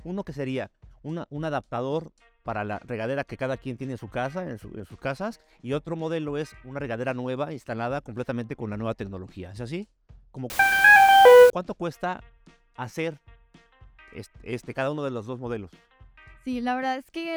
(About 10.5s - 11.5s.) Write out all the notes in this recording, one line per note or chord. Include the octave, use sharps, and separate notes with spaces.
G5
G5
G#5
G5
G5
B4